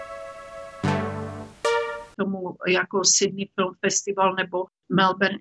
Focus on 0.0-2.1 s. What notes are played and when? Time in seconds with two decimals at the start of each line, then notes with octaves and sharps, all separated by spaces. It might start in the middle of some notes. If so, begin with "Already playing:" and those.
Already playing: C#5 E5
0.83 G2 D3 A3
1.65 A#4 D5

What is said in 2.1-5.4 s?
tomu jako Sydney Film Festival nebo Melbourne